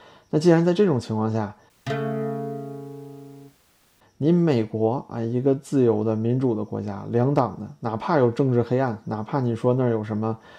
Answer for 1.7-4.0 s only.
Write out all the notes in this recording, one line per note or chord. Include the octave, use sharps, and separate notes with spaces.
C#3 A3